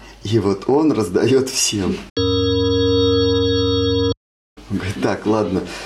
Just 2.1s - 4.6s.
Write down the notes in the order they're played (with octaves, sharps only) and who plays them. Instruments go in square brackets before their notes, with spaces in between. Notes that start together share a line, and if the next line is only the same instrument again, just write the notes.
[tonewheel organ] E2 G#2 C#4 A#4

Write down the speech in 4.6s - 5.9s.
Он говорит, так, ладно.